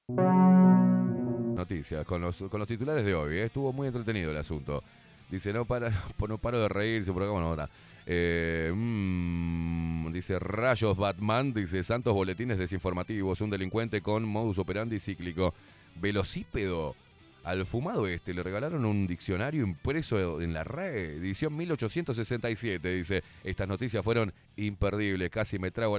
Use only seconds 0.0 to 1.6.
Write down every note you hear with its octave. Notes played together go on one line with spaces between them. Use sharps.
B2
C#3 F#3
B2
A#2
B2
A#2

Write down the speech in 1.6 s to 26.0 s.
noticias, con los, con los titulares de hoy. ¿eh? Estuvo muy entretenido el asunto. Dice, no, para, no paro de reírse por acá, bueno, otra. Eh, mm, dice, rayos Batman, dice, santos boletines desinformativos, un delincuente con modus operandi cíclico. Velocípedo. Al fumado este le regalaron un diccionario impreso en la red, edición 1867. Dice, estas noticias fueron imperdibles, casi me trago